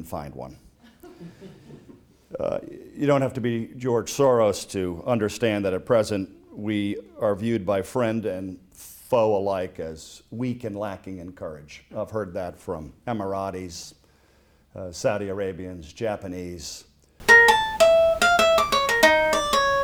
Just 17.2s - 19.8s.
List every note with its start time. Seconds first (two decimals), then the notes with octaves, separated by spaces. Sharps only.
17.29 A#4
17.48 A5
17.80 E5
18.22 F5
18.39 E5
18.58 D6
18.72 C#5
18.89 A#4
19.03 D#4
19.33 D5
19.53 C#5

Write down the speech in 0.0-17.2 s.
find one. Uh, you don't have to be George Soros to understand that at present we are viewed by friend and foe alike as weak and lacking in courage. I've heard that from Emiratis, uh, Saudi Arabians, Japanese.